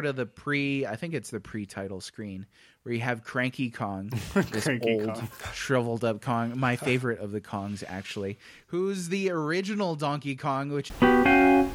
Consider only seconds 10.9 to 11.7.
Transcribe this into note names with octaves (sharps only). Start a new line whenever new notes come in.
B3 F#4 G4
C#4 F#4 F5 G5 G#5